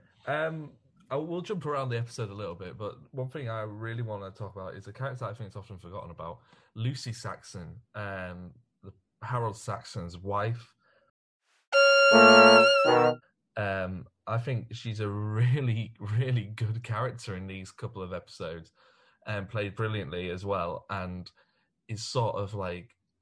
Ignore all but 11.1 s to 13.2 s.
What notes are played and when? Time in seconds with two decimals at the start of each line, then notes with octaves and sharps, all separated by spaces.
11.74 C#5 F6
12.12 A#2 A3 A#3
12.86 B2 D#3